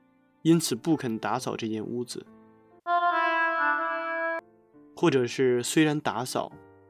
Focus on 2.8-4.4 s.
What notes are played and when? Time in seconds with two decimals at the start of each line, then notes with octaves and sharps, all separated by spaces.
2.87 F4
3.00 F4
3.11 E4
3.59 D4
3.78 E4